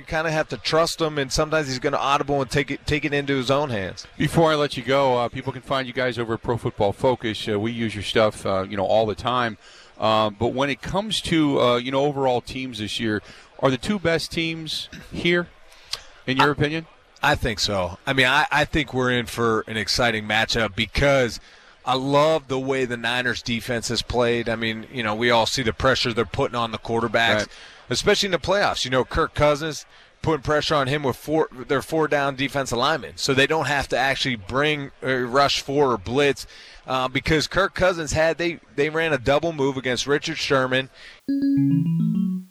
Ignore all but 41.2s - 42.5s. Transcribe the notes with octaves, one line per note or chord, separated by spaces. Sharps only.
C#4
C#4
C#3
E3
E3
A3
F#3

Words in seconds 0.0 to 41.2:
You kind of have to trust him, and sometimes he's going to audible and take it take it into his own hands. Before I let you go, uh, people can find you guys over at Pro Football Focus. Uh, we use your stuff, uh, you know, all the time. Uh, but when it comes to uh, you know overall teams this year, are the two best teams here, in your opinion? I think so. I mean, I, I think we're in for an exciting matchup because I love the way the Niners defense has played. I mean, you know, we all see the pressure they're putting on the quarterbacks, Right. especially in the playoffs. You know, Kirk Cousins putting pressure on him with four their four down defensive linemen, so they don't have to actually bring uh, rush four or blitz uh, because Kirk Cousins had they they ran a double move against Richard Sherman,